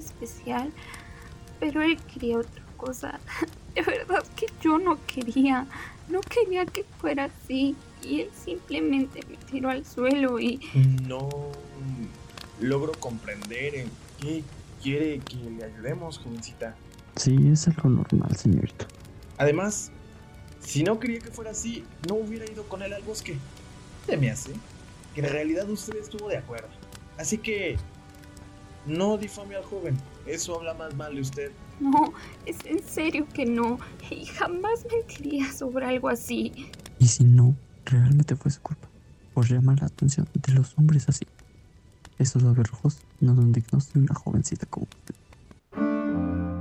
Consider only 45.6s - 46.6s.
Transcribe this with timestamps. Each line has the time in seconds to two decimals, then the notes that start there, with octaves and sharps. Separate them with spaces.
45.74 A3 D4
46.11 F2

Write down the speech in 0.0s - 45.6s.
especial, pero él quería otra cosa. De verdad que yo no quería, no quería que fuera así. Y él simplemente me tiró al suelo y... No logro comprender en qué quiere que le ayudemos, jovencita. Sí, es algo normal, señorita. Además, si no quería que fuera así, no hubiera ido con él al bosque. Se me hace que en realidad usted estuvo de acuerdo. Así que no difame al joven. Eso habla más mal de usted. No, es en serio que no. Y jamás mentiría sobre algo así. Y si no, realmente fue su culpa por llamar la atención de los hombres así. Esos labios rojos no son dignos de una jovencita como usted.